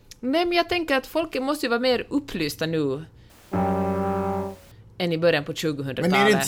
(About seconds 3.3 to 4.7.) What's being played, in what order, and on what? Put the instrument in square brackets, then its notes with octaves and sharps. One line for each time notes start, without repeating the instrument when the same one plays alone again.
[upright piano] F#2 G5 [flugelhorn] G3